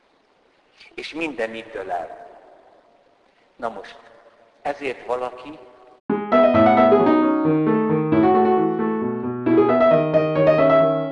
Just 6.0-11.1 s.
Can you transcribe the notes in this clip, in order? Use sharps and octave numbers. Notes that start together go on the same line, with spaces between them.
G#3
B3 E5
D#5
A2 E5
F#5
B3 E5
G#4
F#3
D#4
C#4
D#3
A3
D#3
A2 E4
F#4
A3 F#4
F#4
E3
A3
B2
B2
B2 E4
G#4
B3 E5
E5
D#3 D#5
D#3 D#5
D#3 C#5
D#5
C#4 E5
E5
D#3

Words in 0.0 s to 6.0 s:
És minden ittől el. Na most, ezért valaki